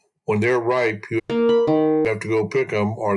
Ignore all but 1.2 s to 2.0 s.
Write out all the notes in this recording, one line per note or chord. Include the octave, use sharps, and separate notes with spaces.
A#3
B5
D#3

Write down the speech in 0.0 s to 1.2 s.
when they're ripe, you